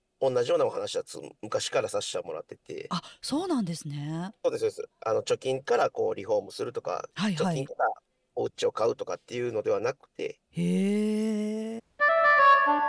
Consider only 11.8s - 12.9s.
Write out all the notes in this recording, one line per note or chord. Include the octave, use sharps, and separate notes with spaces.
D5
E5
D5
C#5
D4